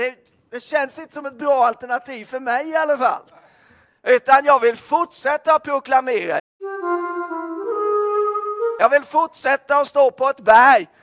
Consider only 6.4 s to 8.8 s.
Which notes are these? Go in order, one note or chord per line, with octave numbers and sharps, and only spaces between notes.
G4
F4
F4
F4
E4
G4
A#4
G#4
A#4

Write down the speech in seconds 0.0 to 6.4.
det, det känns inte som ett bra alternativ för mig i alla fall. Utan jag vill fortsätta att proklamera,